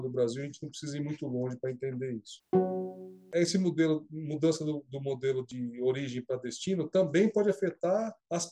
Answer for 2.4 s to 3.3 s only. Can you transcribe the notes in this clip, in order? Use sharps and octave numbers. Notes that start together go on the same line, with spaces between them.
F#3 F#4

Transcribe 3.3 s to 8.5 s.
Esse modelo, mudança do, do modelo de origem para destino também pode afetar afetar as